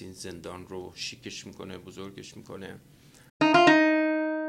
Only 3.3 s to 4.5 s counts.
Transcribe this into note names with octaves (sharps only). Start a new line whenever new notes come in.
D#4
F4
D#4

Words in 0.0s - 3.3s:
این زندان رو شیکش می‌کنه بزرگش می‌کنه.